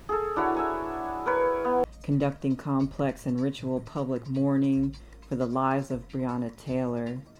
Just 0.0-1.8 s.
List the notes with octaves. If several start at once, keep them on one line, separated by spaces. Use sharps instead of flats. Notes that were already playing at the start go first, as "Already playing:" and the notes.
G#4 A4
D4 E4 F#4 C#5
E5 G#5 A#5
A#4 B4 C#5
B3